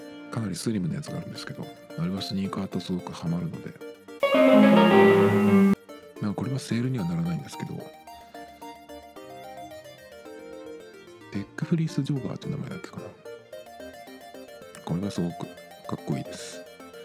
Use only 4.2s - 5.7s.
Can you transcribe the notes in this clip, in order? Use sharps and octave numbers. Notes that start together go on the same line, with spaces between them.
C#5
C4 D#5
C5
G#3
C#5
F3
A#4
G#2 G4
G#2
G#2
G3